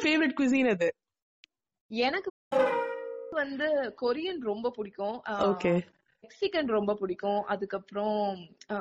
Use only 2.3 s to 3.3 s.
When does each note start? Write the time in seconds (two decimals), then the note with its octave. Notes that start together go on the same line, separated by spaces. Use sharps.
2.52 B3
2.59 B4
2.66 A#4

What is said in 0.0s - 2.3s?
ஃபேவரட் குவிசீன் அது எனக்கு